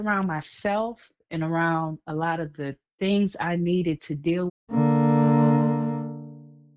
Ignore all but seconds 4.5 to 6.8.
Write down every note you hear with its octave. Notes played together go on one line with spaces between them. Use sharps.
D3 A#3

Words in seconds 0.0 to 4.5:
around myself and around a lot of the things I needed to deal